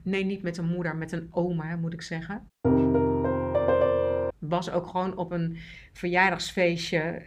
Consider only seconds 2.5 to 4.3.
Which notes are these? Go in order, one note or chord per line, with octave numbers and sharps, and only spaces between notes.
F2 C3 D#3 A#4
A#4
C5
D5
C5
D5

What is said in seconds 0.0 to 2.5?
Nee, niet met een moeder, met een oma, moet ik zeggen.